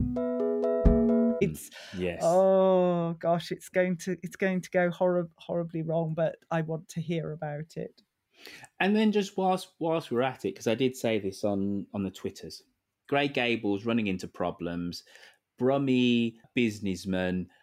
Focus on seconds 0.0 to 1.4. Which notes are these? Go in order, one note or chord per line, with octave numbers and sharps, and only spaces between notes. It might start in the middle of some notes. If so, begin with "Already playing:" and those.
Already playing: B3
B4 E5
G#4
B4 E5
A#3 G#4
B4 E5